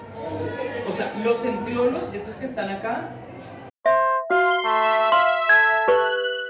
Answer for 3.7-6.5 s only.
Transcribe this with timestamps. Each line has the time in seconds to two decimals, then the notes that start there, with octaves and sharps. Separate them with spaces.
3.86 C5 E5
4.30 F#4 F5 C6
4.64 A3 E5
5.12 F5 C6
5.49 A4 G#6
5.88 G4 B4 C#6 F#6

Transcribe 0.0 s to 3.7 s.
O sea, los centriolos, estos que están acá,